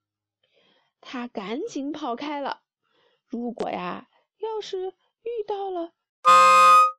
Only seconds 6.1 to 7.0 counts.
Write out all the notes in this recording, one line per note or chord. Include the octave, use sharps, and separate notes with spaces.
C5 D#6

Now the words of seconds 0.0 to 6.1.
他赶紧跑开了。如果呀，要是遇到了